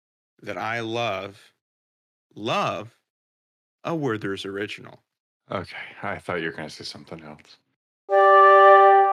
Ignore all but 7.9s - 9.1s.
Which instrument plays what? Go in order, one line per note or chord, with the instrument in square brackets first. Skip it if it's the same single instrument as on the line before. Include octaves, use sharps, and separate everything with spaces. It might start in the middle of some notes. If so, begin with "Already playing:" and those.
[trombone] G4 [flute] D5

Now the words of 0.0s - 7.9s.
That I love, love a Werther's original. Okay. I thought you were gonna say something else.